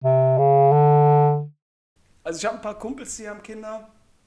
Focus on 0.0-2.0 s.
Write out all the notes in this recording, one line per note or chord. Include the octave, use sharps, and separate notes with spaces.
C3
C#3
D3